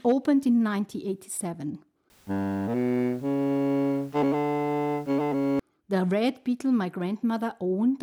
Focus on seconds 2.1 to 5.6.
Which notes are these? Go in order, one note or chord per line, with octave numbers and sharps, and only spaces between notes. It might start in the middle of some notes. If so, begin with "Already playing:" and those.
G2
A#2
B2
C#3
D3
C#3
D3
C#3
D3
C#3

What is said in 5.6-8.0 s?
The red beetle my grandmother owned,